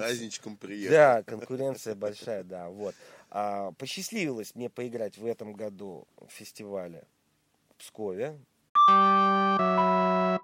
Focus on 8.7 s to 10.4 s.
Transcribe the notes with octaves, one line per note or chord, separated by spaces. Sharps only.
D6
G3 G5
F#3 E5
B5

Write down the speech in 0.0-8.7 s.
С праздничком приехал. Да, конкуренция большая, да, вот. А, посчастливилось мне поиграть в этом году в фестивале в Пскове.